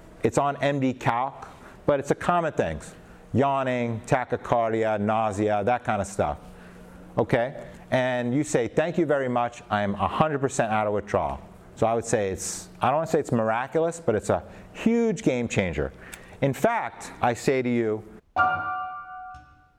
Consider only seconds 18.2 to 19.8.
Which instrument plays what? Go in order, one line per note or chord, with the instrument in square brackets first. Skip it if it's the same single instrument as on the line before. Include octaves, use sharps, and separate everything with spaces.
[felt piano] F#5 D6 F6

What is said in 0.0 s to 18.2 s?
it's on MD Calc, but it's a common things. Yawning, tachycardia, nausea, that kind of stuff okay, and you say, thank you very much, I am 100% out of withdrawal. So I would say it's, I don't want to say it's miraculous, but it's a huge game changer. In fact, I say to you,